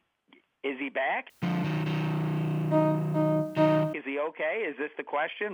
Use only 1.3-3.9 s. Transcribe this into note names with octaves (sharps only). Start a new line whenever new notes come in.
D3 F3
D#3 F#3
D#3 F#3
D#4
D#4
D#3 F#3 D#4